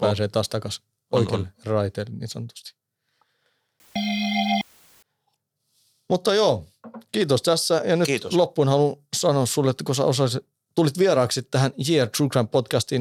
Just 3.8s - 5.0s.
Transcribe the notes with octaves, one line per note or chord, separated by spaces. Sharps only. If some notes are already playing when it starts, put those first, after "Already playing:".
G#3 F5 G5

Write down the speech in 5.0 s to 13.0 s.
Mutta joo, kiitos tässä. Ja nyt kiitos. loppuun haluan sanoa sulle, että kun sä osaisit, tulit vieraaksi tähän Year True Crime podcastiin,